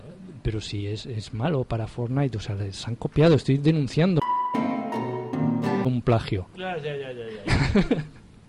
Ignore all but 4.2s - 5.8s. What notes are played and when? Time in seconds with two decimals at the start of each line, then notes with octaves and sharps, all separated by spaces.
4.22 B5
4.54 A3 C4 D#4 A4 F5 G5
4.92 B2 A4 A#5
5.33 A#2 D#3 C4
5.62 C#2 D3 G3 B3 G4 A5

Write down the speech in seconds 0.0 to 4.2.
¿eh? pero si es, es malo para Fortnite, o sea, les han copiado, estoy denunciando